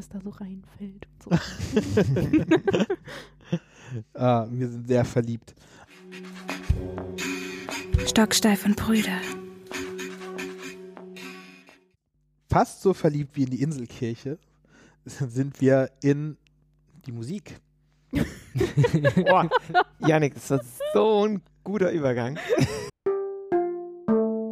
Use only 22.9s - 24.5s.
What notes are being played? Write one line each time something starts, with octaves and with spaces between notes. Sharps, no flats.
G4
F4
A3